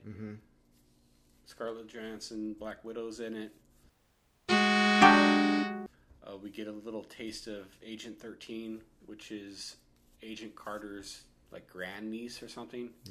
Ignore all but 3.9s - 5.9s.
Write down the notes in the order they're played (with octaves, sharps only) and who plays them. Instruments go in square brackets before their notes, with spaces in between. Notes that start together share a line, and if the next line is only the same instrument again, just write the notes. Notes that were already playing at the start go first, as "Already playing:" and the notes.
[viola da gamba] G#3 F#4
[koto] F#3 G4 A4 [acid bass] D4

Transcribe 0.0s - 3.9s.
Mm-hmm. Scarlett Johansson, Black Widow's in it.